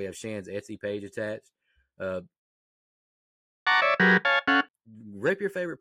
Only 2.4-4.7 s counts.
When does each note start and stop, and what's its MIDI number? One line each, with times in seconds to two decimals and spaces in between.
3.67 3.81 78
3.67 3.81 81
3.67 3.81 82
3.67 3.81 85
3.67 3.81 86
3.82 3.94 73
3.82 3.94 74
3.82 3.94 76
4.00 4.17 54
4.00 4.17 67
4.00 4.17 68
4.00 4.17 70
4.00 4.17 71
4.25 4.39 73
4.25 4.39 77
4.25 4.39 80
4.25 4.39 81
4.48 4.60 61
4.48 4.60 69
4.48 4.60 77
4.48 4.60 78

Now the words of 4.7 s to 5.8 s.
rep your favorite